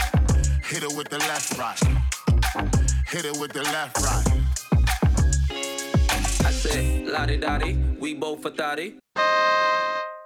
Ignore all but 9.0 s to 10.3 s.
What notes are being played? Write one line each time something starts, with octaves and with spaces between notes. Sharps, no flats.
C5 D#5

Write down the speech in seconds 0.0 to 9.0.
Hit it with the left, right. Hit it with the left, right. I said, Lottie Dottie, we both for thotty.